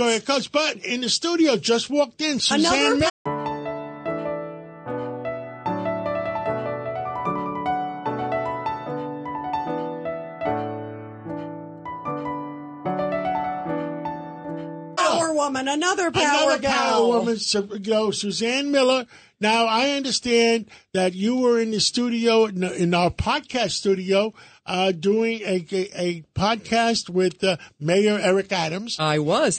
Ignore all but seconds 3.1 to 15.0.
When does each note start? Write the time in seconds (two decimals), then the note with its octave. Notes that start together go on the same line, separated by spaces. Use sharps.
3.26 D3 A3 D4 B5
3.46 A5
3.65 E5
4.06 E3 A3 D4 E5
4.25 D5
4.86 B2 B3 D4
5.25 E5
5.65 A2 F#3 D4 A5
5.85 E5
6.06 D5
6.15 E5
6.26 E5
6.35 A5
6.45 B2 A3 D4 E5
6.66 D5
6.86 E5
6.95 F#5
7.05 D6
7.15 B5
7.25 D3 F#3 A3 D4 D6
7.35 B5
7.46 D6
7.55 B5
7.66 F#5
8.05 B2 A3 D4 A5
8.19 F#5
8.32 E5
8.45 B5
8.66 A5
8.86 D3 B3 D4
9.25 B5
9.35 A5
9.44 F#5
9.53 A5
9.65 E3 B3 D4
10.05 E5
10.41 E5
10.45 A2 A3 D4 F#5
11.25 E3 D4
11.85 B5
12.05 D3 B3 D4 D6
12.25 B5
12.85 D3 F#3 D4 F#5
12.99 D5
13.12 E5
13.25 F#5
13.35 A5
13.44 F#5
13.65 E3 B3 D4
14.05 A5
14.45 E3 D4